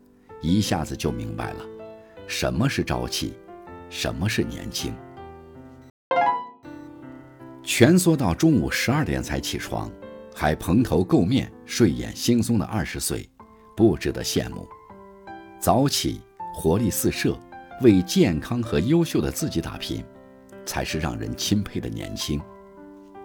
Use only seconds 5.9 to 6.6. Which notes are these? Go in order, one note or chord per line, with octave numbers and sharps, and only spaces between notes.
C5
F5
G#5
B5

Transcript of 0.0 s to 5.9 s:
一下子就明白了，什么是朝气，什么是年轻。